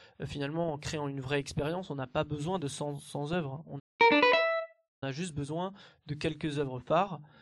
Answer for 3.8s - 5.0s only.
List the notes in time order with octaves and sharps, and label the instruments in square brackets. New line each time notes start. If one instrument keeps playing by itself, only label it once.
[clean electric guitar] A#4
D4
B4
E5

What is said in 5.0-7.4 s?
a juste besoin de quelques œuvres phares